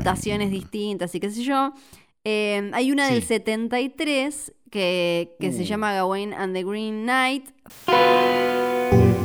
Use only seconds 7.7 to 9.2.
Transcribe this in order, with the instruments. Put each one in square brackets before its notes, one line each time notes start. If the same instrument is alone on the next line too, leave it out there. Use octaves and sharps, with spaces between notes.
[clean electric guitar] B3 F4 [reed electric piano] F#4 B4
[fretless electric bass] F#2 A#2 [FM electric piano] G4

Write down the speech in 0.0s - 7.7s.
adaptaciones distintas y qué sé yo. Eh, hay una del Sí. 73 que, que se Uh. llama Gawain and the Green Knight,